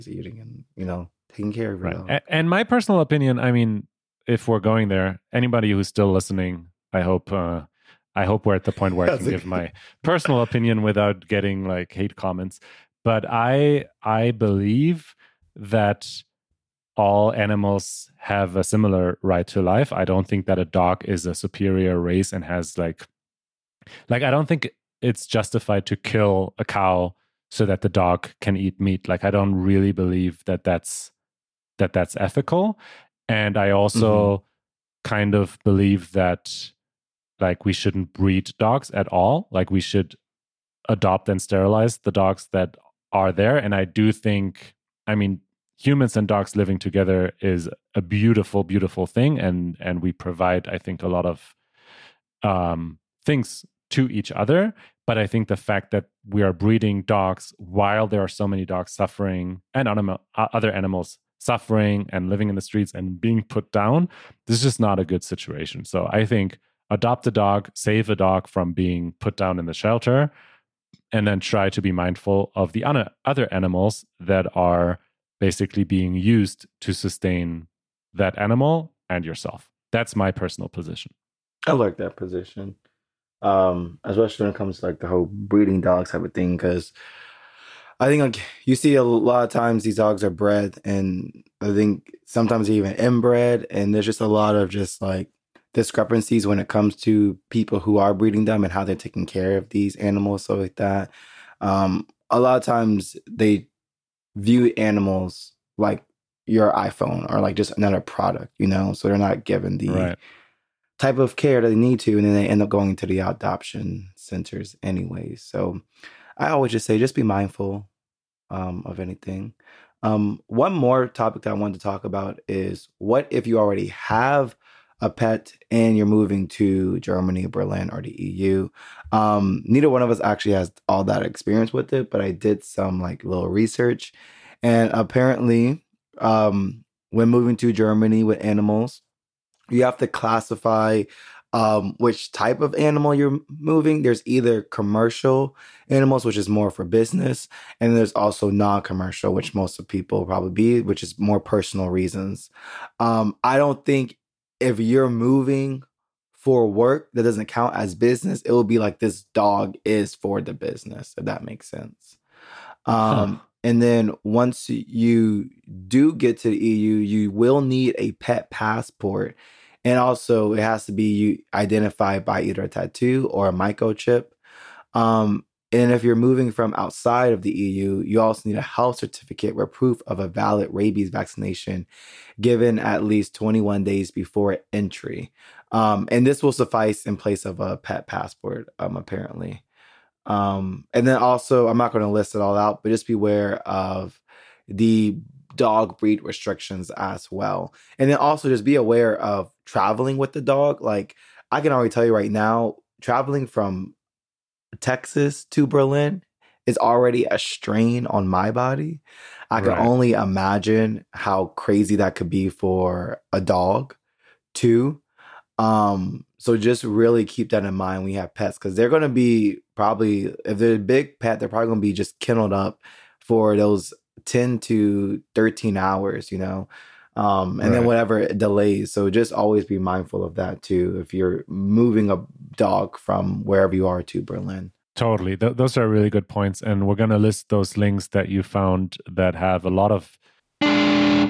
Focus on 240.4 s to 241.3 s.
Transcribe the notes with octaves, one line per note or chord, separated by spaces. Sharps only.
G#3 D4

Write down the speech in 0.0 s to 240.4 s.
is eating and you know taking care of your right. dog. And my personal opinion i mean if we're going there anybody who's still listening i hope uh, I hope we're at the point where I can give my personal opinion without getting like hate comments. But I I believe that all animals have a similar right to life. I don't think that a dog is a superior race and has like like I don't think it's justified to kill a cow so that the dog can eat meat. Like I don't really believe that that's that that's ethical. And I also mm-hmm. kind of believe that like we shouldn't breed dogs at all. Like we should adopt and sterilize the dogs that are there. And i do think i mean humans and dogs living together is a beautiful beautiful thing. And and we provide i think a lot of um things to each other. But i think the fact that we are breeding dogs while there are so many dogs suffering and animal, other animals suffering and living in the streets and being put down this is just not a good situation so i think adopt a dog, save a dog from being put down in the shelter, and then try to be mindful of the other animals that are basically being used to sustain that animal and yourself. That's my personal position. I like that position, um, especially when it comes to like the whole breeding dogs type of thing. Because I think like you see a lot of times these dogs are bred, and I think sometimes they're even inbred, and there's just a lot of just like discrepancies when it comes to people who are breeding them and how they're taking care of these animals, stuff like that. Um, a lot of times they view animals like your iPhone or like just another product, you know, so they're not given the right. type of care that they need to, and then they end up going to the adoption centers anyways. So I always just say just be mindful um, of anything. Um, one more topic that I wanted to talk about is what if you already have a pet and you're moving to Germany, Berlin, or the EU. Um, neither one of us actually has all that experience with it, but I did some like little research, and apparently, um, when moving to Germany with animals, you have to classify um, which type of animal you're moving. There's either commercial animals, which is more for business, and there's also non-commercial, which most of people probably be, which is more personal reasons. Um, I don't think if you're moving for work that doesn't count as business, it will be like this dog is for the business, if that makes sense. Um, huh. And then once you do get to the EU, you will need a pet passport. And also, it has to be identified by either a tattoo or a microchip. Um, and if you're moving from outside of the EU, you also need a health certificate where proof of a valid rabies vaccination given at least 21 days before entry. Um, and this will suffice in place of a pet passport, um, apparently. Um, and then also, I'm not going to list it all out, but just beware of the dog breed restrictions as well. And then also just be aware of traveling with the dog. Like, I can already tell you right now, traveling from Texas to Berlin is already a strain on my body. I can only imagine how crazy that could be for a dog, too. Um, so just really keep that in mind when you have pets because they're going to be probably, if they're a big pet, they're probably going to be just kenneled up for those 10 to 13 hours, you know, um, and right. then whatever delays. So just always be mindful of that too if you're moving a dog from wherever you are to Berlin. Totally. Th- those are really good points. And we're going to list those links that you found that have a lot of